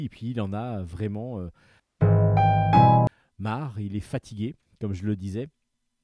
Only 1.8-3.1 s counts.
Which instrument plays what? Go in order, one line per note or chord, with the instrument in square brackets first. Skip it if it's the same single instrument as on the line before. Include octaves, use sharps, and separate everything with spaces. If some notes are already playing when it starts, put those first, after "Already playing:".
[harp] G#1 G#2 E3
[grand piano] G5
[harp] B2 G3 C4 E4 [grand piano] G#5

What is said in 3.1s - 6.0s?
marre. Il est fatigué, comme je le disais.